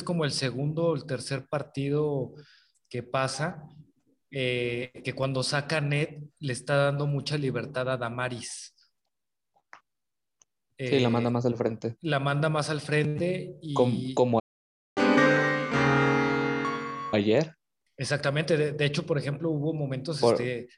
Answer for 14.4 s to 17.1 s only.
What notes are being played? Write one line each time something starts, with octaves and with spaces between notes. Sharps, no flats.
G#3 B3 C4 D4 G4
D3 C5 D6 A#6
D#2 C#3 A#3
C#6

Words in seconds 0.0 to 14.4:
como el segundo o el tercer partido que pasa, eh, que cuando saca Net le está dando mucha libertad a Damaris. Sí, la manda eh, más al frente. la manda más al frente y Com- como